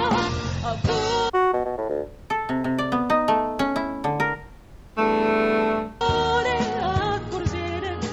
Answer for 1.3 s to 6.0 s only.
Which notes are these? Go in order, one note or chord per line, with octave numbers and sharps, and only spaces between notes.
F#4
B2
B2
A2
D2
A4
C3
C3
D5
B3
D#4
A3
C#4
E4
D3
A#4
E2 G2 A3